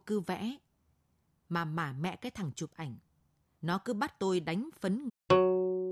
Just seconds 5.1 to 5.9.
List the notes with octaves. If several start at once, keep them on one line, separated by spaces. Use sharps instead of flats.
F#3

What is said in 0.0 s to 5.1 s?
cứ vẽ, mà mà mẹ cái thằng chụp ảnh. Nó cứ bắt tôi đánh phấn